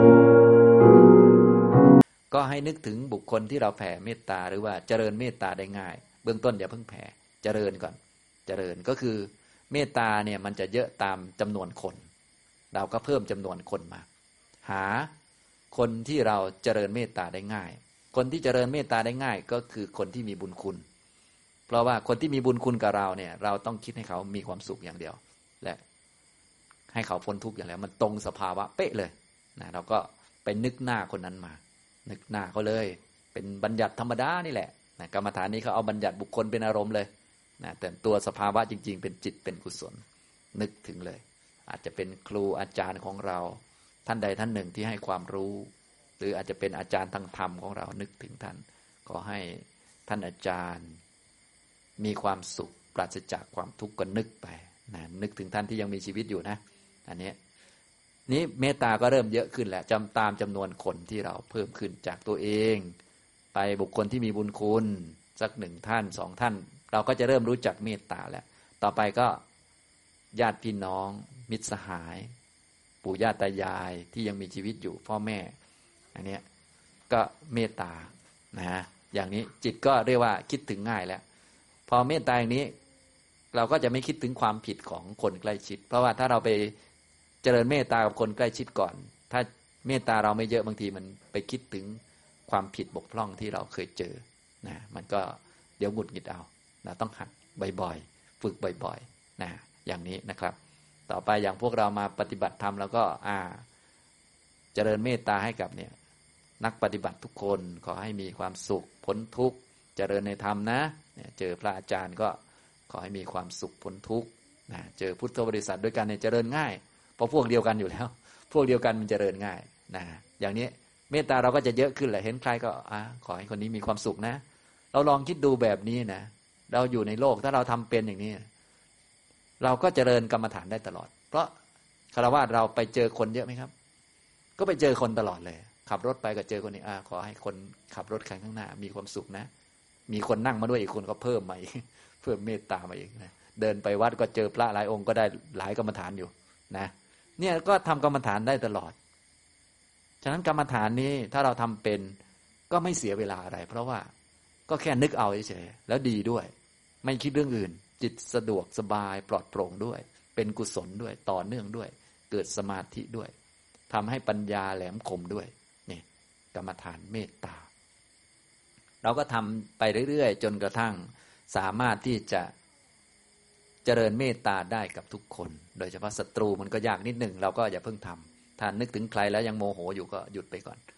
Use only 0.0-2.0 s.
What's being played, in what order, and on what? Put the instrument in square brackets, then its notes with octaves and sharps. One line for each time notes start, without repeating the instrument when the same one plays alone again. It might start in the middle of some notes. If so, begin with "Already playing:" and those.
Already playing: [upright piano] A#2 A#3 C#4 A#4
A#2 F#3 B3 G#4
C#3 F#3 B3 F#4